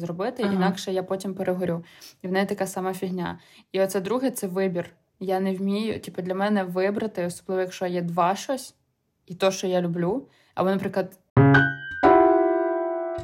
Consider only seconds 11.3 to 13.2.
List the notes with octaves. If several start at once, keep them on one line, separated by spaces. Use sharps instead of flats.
C#3
F#6 G6
E4 F4 G4 E5 F#5 B5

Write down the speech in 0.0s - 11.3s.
зробити, ага. інакше я потім перегорю. І в неї така сама фігня. І оце друге це вибір. Я не вмію, типу, для мене вибрати, особливо якщо є два щось, і то, що я люблю. Або, наприклад,